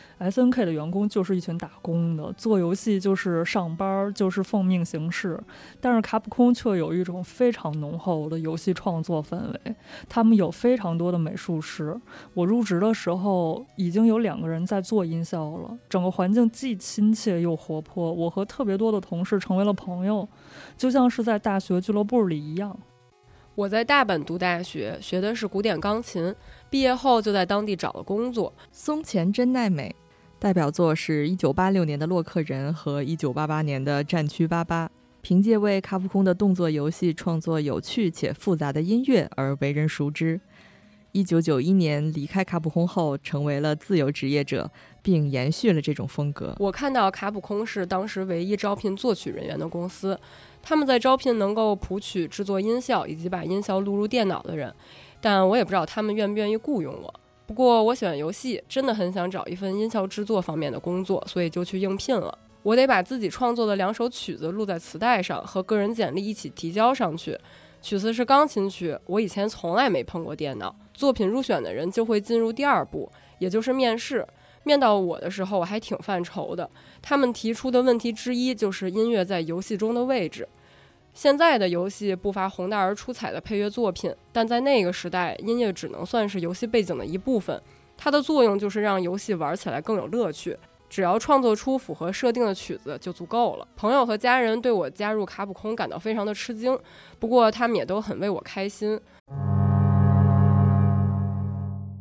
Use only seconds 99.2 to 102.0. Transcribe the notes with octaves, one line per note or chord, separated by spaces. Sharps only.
G2 C#3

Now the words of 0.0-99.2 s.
S N K 的员工就是一群打工的，做游戏就是上班，就是奉命行事。但是卡普空却有一种非常浓厚的游戏创作氛围，他们有非常多的美术师。我入职的时候已经有两个人在做音效了，整个环境既亲切又活泼。我和特别多的同事成为了朋友，就像是在大学俱乐部里一样。我在大阪读大学，学的是古典钢琴。毕业后就在当地找了工作。松前真奈美，代表作是一九八六年的《洛克人》和一九八八年的《战区八八》。凭借为卡普空的动作游戏创作有趣且复杂的音乐而为人熟知。一九九一年离开卡普空后，成为了自由职业者，并延续了这种风格。我看到卡普空是当时唯一招聘作曲人员的公司。他们在招聘能够谱曲、制作音效以及把音效录入电脑的人，但我也不知道他们愿不愿意雇佣我。不过我喜欢游戏，真的很想找一份音效制作方面的工作，所以就去应聘了。我得把自己创作的两首曲子录在磁带上，和个人简历一起提交上去。曲子是钢琴曲，我以前从来没碰过电脑。作品入选的人就会进入第二步，也就是面试。面到我的时候，我还挺犯愁的。他们提出的问题之一就是音乐在游戏中的位置。现在的游戏不乏宏大而出彩的配乐作品，但在那个时代，音乐只能算是游戏背景的一部分。它的作用就是让游戏玩起来更有乐趣。只要创作出符合设定的曲子就足够了。朋友和家人对我加入卡普空感到非常的吃惊，不过他们也都很为我开心。